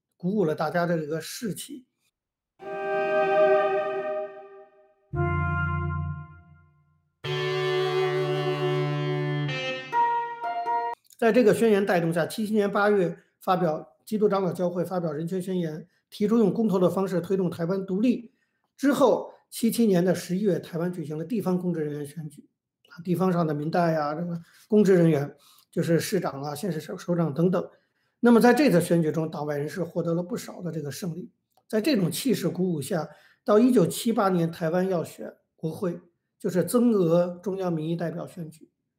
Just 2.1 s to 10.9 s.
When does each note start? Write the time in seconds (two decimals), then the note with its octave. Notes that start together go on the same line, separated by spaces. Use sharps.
2.65 G4 D#5
5.13 F2 D3 D#3 F4
7.25 D3 F#4
9.49 C4
9.92 A#4
10.44 F5
10.66 A#4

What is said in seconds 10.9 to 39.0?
在这个宣言带动下，七七年八月发表基督长老教会发表人权宣言，提出用公投的方式推动台湾独立。之后，七七年的十一月，台湾举行了地方公职人员选举，地方上的民代呀，这个公职人员就是市长啊、县市首首长等等。那么在这次选举中，党外人士获得了不少的这个胜利。在这种气势鼓舞下，到一九七八年，台湾要选国会，就是增额中央民意代表选举。